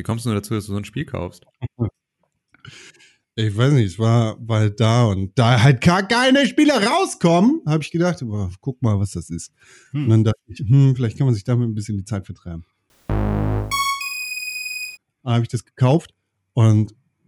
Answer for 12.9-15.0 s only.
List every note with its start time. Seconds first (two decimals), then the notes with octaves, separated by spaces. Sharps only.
13.10 G#1
13.71 C#6
14.01 D#7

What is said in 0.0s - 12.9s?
Wie kommst du nur dazu, dass du so ein Spiel kaufst? Ich weiß nicht, es war, halt da und da halt gar keine Spiele rauskommen, habe ich gedacht, boah, guck mal, was das ist. Hm. Und dann dachte ich, hm, vielleicht kann man sich damit ein bisschen die Zeit vertreiben.